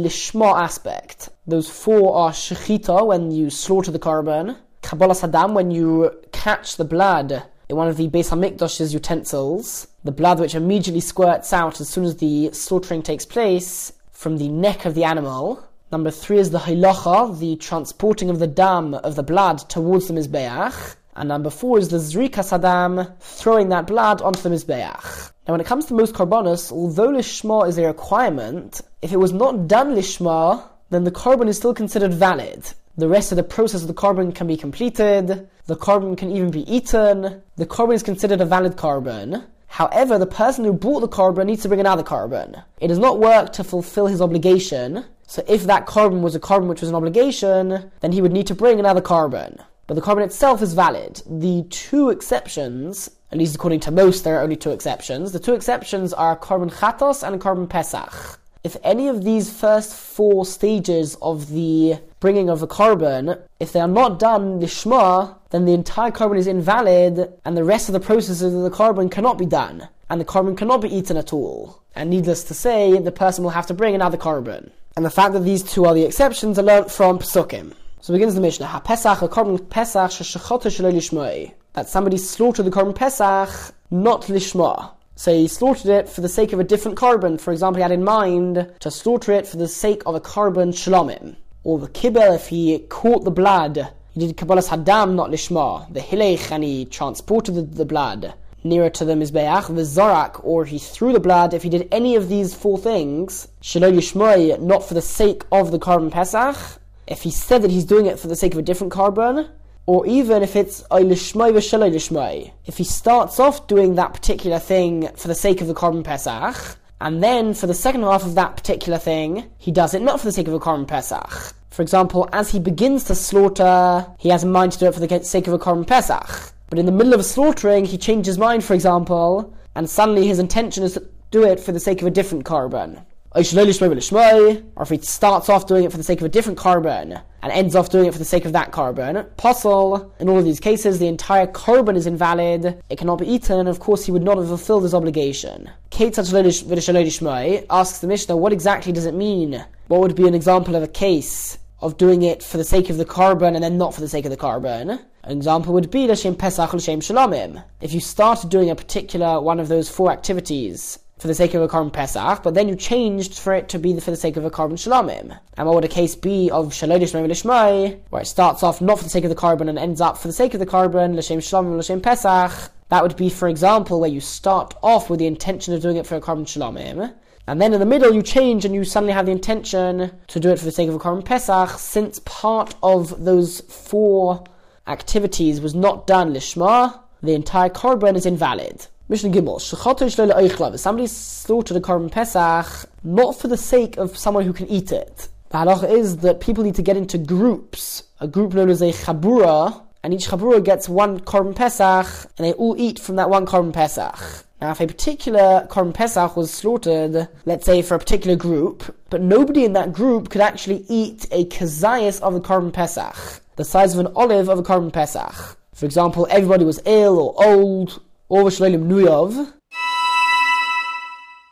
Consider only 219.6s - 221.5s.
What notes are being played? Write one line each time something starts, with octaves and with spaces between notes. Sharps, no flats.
B5 E6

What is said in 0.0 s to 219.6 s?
lishma aspect. Those four are shechita, when you slaughter the korban, kabbalas hadam, when you catch the blood in one of the Beis Hamikdash's utensils, the blood which immediately squirts out as soon as the slaughtering takes place from the neck of the animal, Number three is the holacha, the transporting of the dam of the blood towards the mizbeach. And number four is the zrikas hadam, throwing that blood onto the mizbeach. Now, when it comes to most korbanos, although lishma is a requirement, if it was not done lishma, then the korban is still considered valid. The rest of the process of the korban can be completed. The korban can even be eaten. The korban is considered a valid korban. However, the person who bought the korban needs to bring another korban. It does not work to fulfill his obligation so if that korban was a korban which was an obligation, then he would need to bring another korban. But the korban itself is valid. The two exceptions, at least according to most, there are only two exceptions. The two exceptions are korban chatos and korban pesach. If any of these first four stages of the bringing of a korban, if they are not done lishma, then the entire korban is invalid, and the rest of the processes of the korban cannot be done, and the korban cannot be eaten at all. And needless to say, the person will have to bring another korban. And the fact that these two are the exceptions are learnt from Pesukim. So begins the Mishnah. Ha Pesach, a korban Pesach, sheshachota shelo lishmoi. That somebody slaughtered the korban Pesach, not lishma. So he slaughtered it for the sake of a different korban. For example, he had in mind to slaughter it for the sake of a korban shalomim. Or the kibel, if he caught the blood, he did kabbalas hadam, not lishma. The hilech, and he transported the, the blood nearer to the Mizbeach, the Zorak, or he threw the blood, if he did any of these four things, Shelo Lishmoi, not for the sake of the korban Pesach, if he said that he's doing it for the sake of a different korban, or even if it's Lishmoi v'Shelo Lishmoi, if he starts off doing that particular thing for the sake of the korban Pesach, and then for the second half of that particular thing, he does it not for the sake of a korban Pesach. For example, as he begins to slaughter, he has in mind to do it for the sake of a korban Pesach. But in the middle of slaughtering, he changed his mind, for example, and suddenly his intention is to do it for the sake of a different korban. Or if he starts off doing it for the sake of a different korban and ends off doing it for the sake of that korban, possible. In all of these cases, the entire korban is invalid. It cannot be eaten, and of course, he would not have fulfilled his obligation. Kate asks the Mishnah, what exactly does it mean? What would be an example of a case of doing it for the sake of the korban and then not for the sake of the korban? An example would be L'Shem Pesach L'Shem Shalomim. If you started doing a particular one of those four activities for the sake of a korban Pesach, but then you changed for it to be for the sake of a korban Shalomim. And what would a case be of Shelo Lishmai, where it starts off not for the sake of the korban and ends up for the sake of the korban, L'Shem Shalomim, L'Shem Pesach? That would be, for example, where you start off with the intention of doing it for a korban Shalomim, and then in the middle, you change and you suddenly have the intention to do it for the sake of a Korban Pesach, since part of those four activities was not done lishma, the entire korban is invalid. Mishnah Gimel, somebody slaughtered a korban Pesach, not for the sake of someone who can eat it. The halacha is that people need to get into groups, a group known as a chabura, and each chabura gets one korban Pesach, and they all eat from that one korban Pesach. Now, if a particular korban Pesach was slaughtered, let's say for a particular group, but nobody in that group could actually eat a kazayas of the korban Pesach, the size of an olive of a korban Pesach. For example, everybody was ill or old, or nuyov.